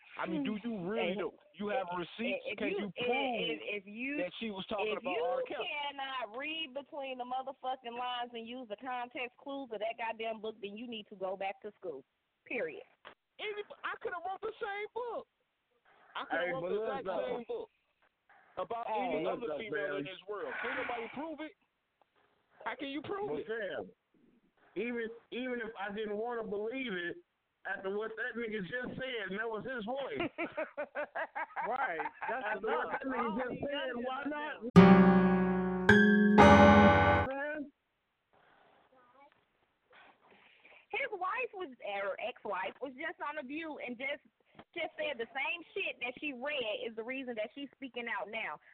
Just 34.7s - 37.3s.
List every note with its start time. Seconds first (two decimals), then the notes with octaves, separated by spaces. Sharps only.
34.76 C2 F#3 G4
35.89 G#3 G6 G#6
36.38 G1 E2 C#4 G#4 D5 A#5